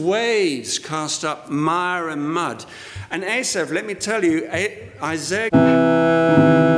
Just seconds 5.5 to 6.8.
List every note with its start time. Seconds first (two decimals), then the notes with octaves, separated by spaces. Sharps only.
5.53 C3 E3
6.28 D#3
6.37 C3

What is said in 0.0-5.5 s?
waves cast up mire and mud. And Asaph, let me tell you, Isaiah